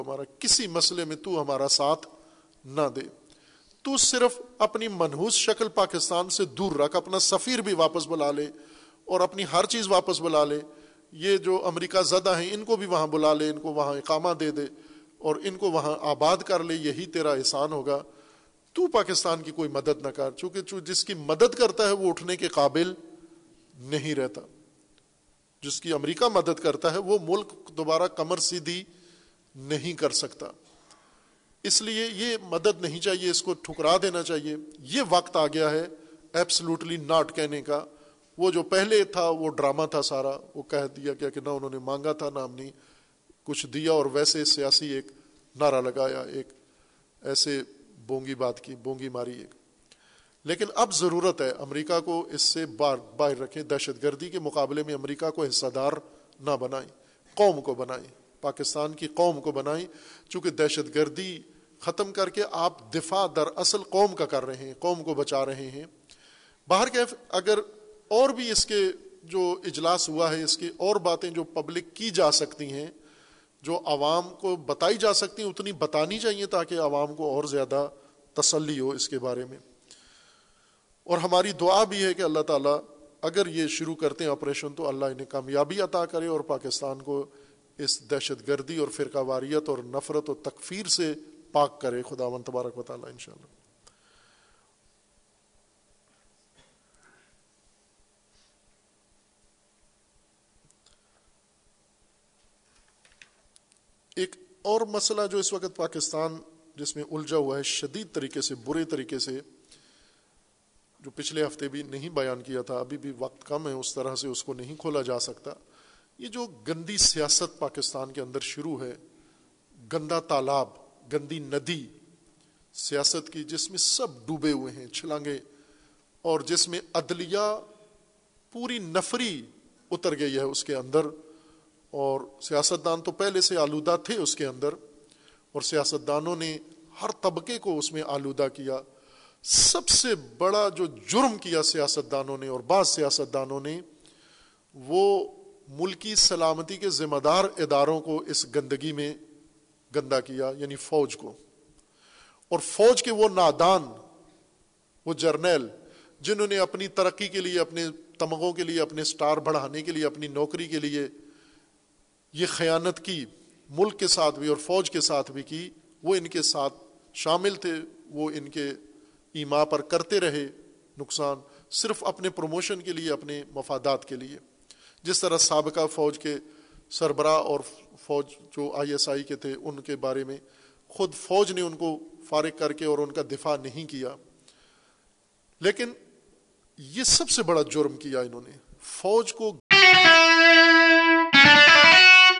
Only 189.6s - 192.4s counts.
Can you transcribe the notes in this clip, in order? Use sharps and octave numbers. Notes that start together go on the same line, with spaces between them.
G4
F#4
F#4
E4
C#4
D4
D4
E4
D4
E4
F#4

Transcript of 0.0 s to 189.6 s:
ہمارا کسی مسئلے میں تو ہمارا ساتھ نہ دے۔ تو صرف اپنی منحوس شکل پاکستان سے دور رکھ، اپنا سفیر بھی واپس بلا لے اور اپنی ہر چیز واپس بلا لے۔ یہ جو امریکہ زدہ ہیں، ان کو بھی وہاں بلا لے، ان کو وہاں اقامہ دے دے اور ان کو وہاں آباد کر لے، یہی تیرا احسان ہوگا۔ تو پاکستان کی کوئی مدد نہ کر، چونکہ جس کی مدد کرتا ہے وہ اٹھنے کے قابل نہیں رہتا۔ جس کی امریکہ مدد کرتا ہے وہ ملک دوبارہ کمر سیدھی نہیں کر سکتا۔ اس لیے یہ مدد نہیں چاہیے، اس کو ٹھکرا دینا چاہیے۔ یہ وقت آ گیا ہے ایبسلوٹلی ناٹ کہنے کا۔ وہ جو پہلے تھا، وہ ڈرامہ تھا سارا، وہ کہہ دیا کیا کہ نہ، انہوں نے مانگا تھا، نہ ہم نے کچھ دیا اور ویسے سیاسی ایک نعرہ لگایا، ایک ایسے بونگی بات کی، بونگی ماری ایک۔ لیکن اب ضرورت ہے امریکہ کو اس سے بار باہر رکھیں، دہشت گردی کے مقابلے میں امریکہ کو حصہ دار نہ بنائیں، قوم کو بنائیں، پاکستان کی قوم کو بنائیں۔ چونکہ دہشت گردی ختم کر کے آپ دفاع در اصل قوم کا کر رہے ہیں، قوم کو بچا رہے ہیں۔ باہر کے اگر اور بھی اس کے جو اجلاس ہوا ہے، اس کی اور باتیں جو پبلک کی جا سکتی ہیں، جو عوام کو بتائی جا سکتی ہیں، اتنی بتانی چاہیے تاکہ عوام کو اور زیادہ تسلی ہو اس کے بارے میں۔ اور ہماری دعا بھی ہے کہ اللہ تعالیٰ اگر یہ شروع کرتے ہیں آپریشن تو اللہ انہیں کامیابی عطا کرے اور پاکستان کو اس دہشت گردی اور فرقہ واریت اور نفرت و تکفیر سے پاک کرے۔ خدا و تبارک و تعالیٰ ان شاء اللہ ایک اور مسئلہ جو اس وقت پاکستان جس میں الجھا ہوا ہے، شدید طریقے سے، برے طریقے سے، جو پچھلے ہفتے بھی نہیں بیان کیا تھا، ابھی بھی وقت کم ہے، اس طرح سے اس کو نہیں کھولا جا سکتا۔ یہ جو گندی سیاست پاکستان کے اندر شروع ہے، گندا تالاب، گندی ندی، سیاست کی جس میں سب ڈوبے ہوئے ہیں چھلانگے اور جس میں عدلیہ پوری نفری اتر گئی ہے اس کے اندر اور سیاستدان تو پہلے سے آلودہ تھے اس کے اندر، اور سیاستدانوں نے ہر طبقے کو اس میں آلودہ کیا۔ سب سے بڑا جو جرم کیا سیاستدانوں نے اور بعض سیاستدانوں نے، وہ ملکی سلامتی کے ذمہ دار اداروں کو اس گندگی میں گندا کیا یعنی فوج کو۔ اور فوج کے وہ نادان، وہ جرنیل، جنہوں نے اپنی ترقی کے لیے، اپنے تمغوں کے لیے، اپنے سٹار بڑھانے کے لیے، اپنی نوکری کے لیے یہ خیانت کی، ملک کے ساتھ بھی اور فوج کے ساتھ بھی کی، وہ ان کے ساتھ شامل تھے، وہ ان کے ایما پر کرتے رہے نقصان صرف اپنے پروموشن کے لیے، اپنے مفادات کے لیے۔ جس طرح سابقہ فوج کے سربراہ اور فوج جو آئی ایس آئی کے تھے، ان کے بارے میں خود فوج نے ان کو فارغ کر کے اور ان کا دفاع نہیں کیا۔ لیکن یہ سب سے بڑا جرم کیا انہوں نے، فوج کو